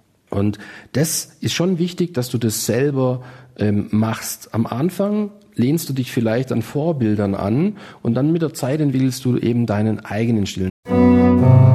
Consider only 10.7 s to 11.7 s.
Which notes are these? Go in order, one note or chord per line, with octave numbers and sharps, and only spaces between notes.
F#2 B3
G#2 C3